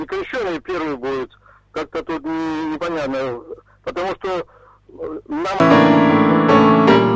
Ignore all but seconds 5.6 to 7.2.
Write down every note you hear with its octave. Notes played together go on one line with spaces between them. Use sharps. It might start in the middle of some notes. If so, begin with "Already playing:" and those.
Already playing: A2 E3 C#4 E4
A2 A#3 D4
E3
A2
E3
A2 A3 C#4
E3
A#2 G3 A#3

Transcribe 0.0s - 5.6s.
крещеный первый будет. Как-то тут не, непонятно. Потому что э, нам